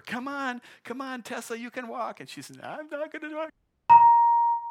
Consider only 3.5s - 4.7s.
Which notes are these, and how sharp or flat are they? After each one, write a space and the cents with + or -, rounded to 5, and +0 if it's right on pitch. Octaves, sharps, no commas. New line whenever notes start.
A#5 +10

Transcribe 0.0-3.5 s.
Come on, come on, Tessa, you can walk. And she says, I'm not going to walk.